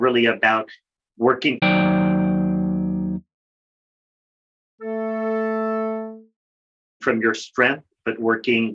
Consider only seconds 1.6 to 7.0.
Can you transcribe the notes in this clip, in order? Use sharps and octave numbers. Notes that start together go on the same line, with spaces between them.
D#2 F#3 D#4 C5 D5 G5
A3 A4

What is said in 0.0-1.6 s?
really about working